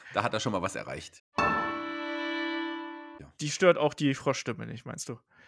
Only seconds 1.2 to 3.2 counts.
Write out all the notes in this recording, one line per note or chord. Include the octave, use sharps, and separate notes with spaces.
D4 E4 D5 A5 C#6 E6 A6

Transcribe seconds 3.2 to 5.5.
Ja. Die stört auch die Froschstimme nicht, meinst du?